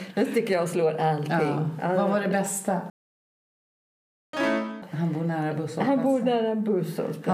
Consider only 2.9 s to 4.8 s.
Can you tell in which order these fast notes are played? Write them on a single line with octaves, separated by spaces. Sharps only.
D#4 C#4 E4 A3